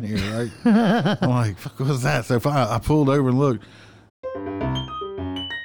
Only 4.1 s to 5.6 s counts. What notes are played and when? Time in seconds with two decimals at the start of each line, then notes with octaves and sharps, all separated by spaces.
4.23 C5
4.35 G2
4.46 G2
4.61 C2
4.75 G7
4.88 D#6
5.01 G3
5.18 F#2
5.36 F#7
5.50 A#6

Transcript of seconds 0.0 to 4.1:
here, right? I'm like, fuck, what's that? So if I, I pulled over and looked,